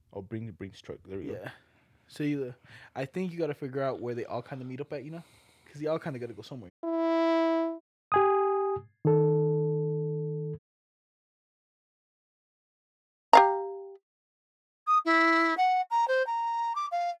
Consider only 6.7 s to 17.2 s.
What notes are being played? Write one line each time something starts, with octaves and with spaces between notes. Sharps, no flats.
E4
G4 G#5 D#6
D#3 A4
G4 F5 A#5
D#6
E4
F#5
A#5
C5
A#5
D6
F5